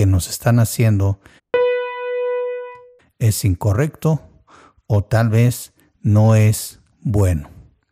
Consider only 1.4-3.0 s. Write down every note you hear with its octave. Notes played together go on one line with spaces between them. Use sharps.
B4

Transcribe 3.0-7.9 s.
es incorrecto o tal vez no es bueno.